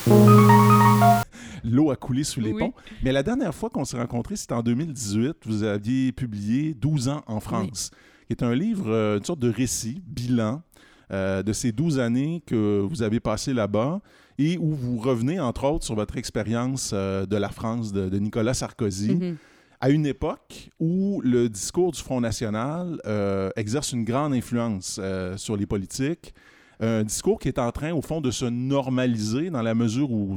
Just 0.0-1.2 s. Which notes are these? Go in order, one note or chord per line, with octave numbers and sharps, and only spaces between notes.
A#2 G#3
D#6
C#6
A#5
C#6
D#6
A#5
C#6
F5